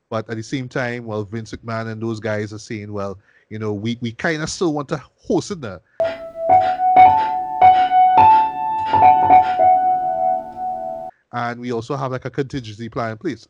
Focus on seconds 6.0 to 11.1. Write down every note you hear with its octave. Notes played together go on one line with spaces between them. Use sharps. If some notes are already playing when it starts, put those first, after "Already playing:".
Already playing: E5
F#5
F#5
A5
F#5
A5
A5
F#5
A5
F#5
E5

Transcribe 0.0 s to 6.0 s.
But at the same time, well, Vince McMahon and those guys are saying, well, you know, we, we kind of still want to host it now.